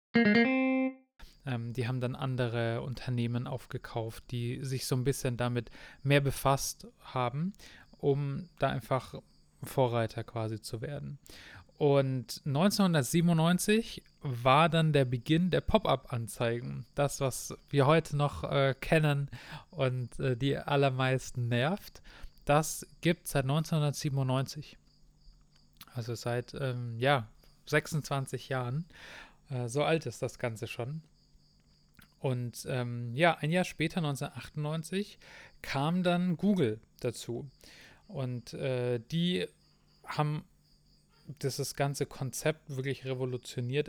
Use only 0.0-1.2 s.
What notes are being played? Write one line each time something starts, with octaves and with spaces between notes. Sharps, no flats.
A#3
G#3
A#3
C4